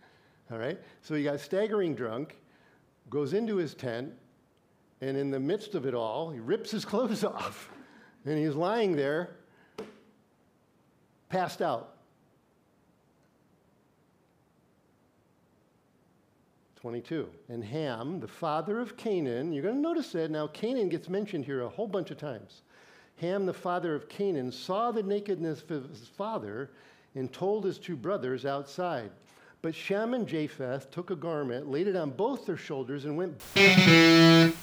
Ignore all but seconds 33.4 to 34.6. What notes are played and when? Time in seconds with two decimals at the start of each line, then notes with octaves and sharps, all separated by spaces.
33.57 G3
33.67 F#3
33.77 F#3
33.87 E3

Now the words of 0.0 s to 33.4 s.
All right? So he got staggering drunk, goes into his tent, and in the midst of it all, he rips his clothes off. And he's lying there, passed out. 22. And Ham, the father of Canaan, you're going to notice that now Canaan gets mentioned here a whole bunch of times. Ham, the father of Canaan, saw the nakedness of his father and told his two brothers outside. But Shem and Japheth took a garment, laid it on both their shoulders, and went